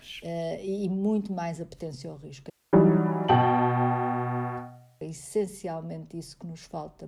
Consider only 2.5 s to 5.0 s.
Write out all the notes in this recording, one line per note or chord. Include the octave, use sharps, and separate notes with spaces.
E3 F#3 G3 D#4
B2 G5 A5 F#7